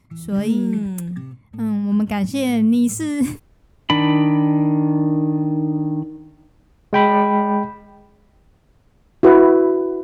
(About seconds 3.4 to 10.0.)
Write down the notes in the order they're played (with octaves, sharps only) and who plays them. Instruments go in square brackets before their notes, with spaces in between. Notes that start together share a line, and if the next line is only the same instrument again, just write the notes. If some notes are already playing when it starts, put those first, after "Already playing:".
[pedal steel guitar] D#3 D4 B5
[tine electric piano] G#3 G5 B5
[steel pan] E4 F#4 B4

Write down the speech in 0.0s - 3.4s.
所以嗯，嗯，我们感谢你是